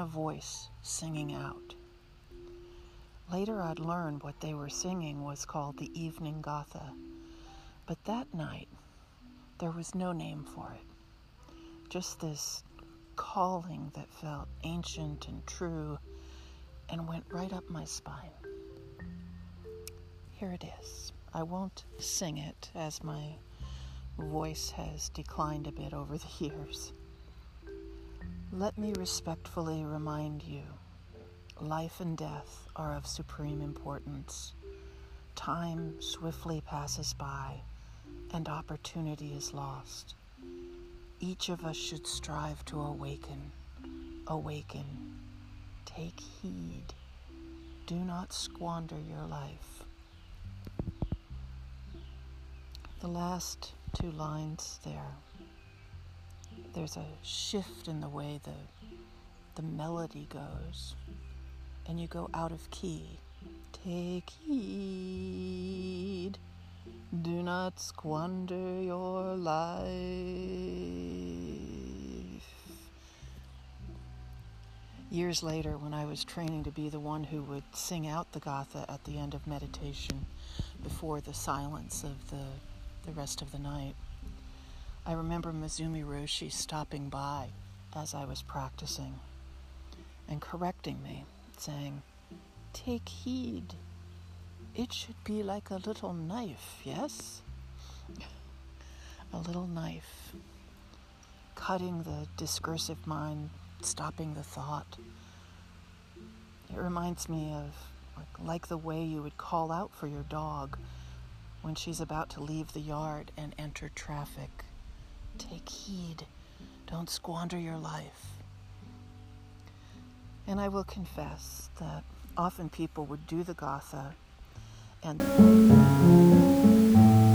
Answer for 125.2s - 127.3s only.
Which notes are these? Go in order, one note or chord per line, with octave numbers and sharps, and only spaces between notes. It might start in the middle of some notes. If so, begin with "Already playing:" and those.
Already playing: C#4
A3
C#3
F3
C#4
A3
A2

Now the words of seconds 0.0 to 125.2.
a voice singing out. Later, I'd learned what they were singing was called the Evening Gatha, but that night, there was no name for it. Just this calling that felt ancient and true and went right up my spine. Here it is. I won't sing it as my voice has declined a bit over the years. Let me respectfully remind you life and death are of supreme importance. Time swiftly passes by and opportunity is lost. Each of us should strive to awaken. Awaken. Take heed. Do not squander your life. The last two lines there, there's a shift in the way the, the melody goes, and you go out of key. Take heed, do not squander your life. Years later, when I was training to be the one who would sing out the Gatha at the end of meditation before the silence of the the rest of the night. I remember Maezumi Roshi stopping by as I was practicing and correcting me, saying, Take heed. It should be like a little knife, yes? A little knife, cutting the discursive mind, stopping the thought. It reminds me of like, like the way you would call out for your dog when she's about to leave the yard and enter traffic. Take heed. Don't squander your life. And I will confess that often people would do the Gatha, and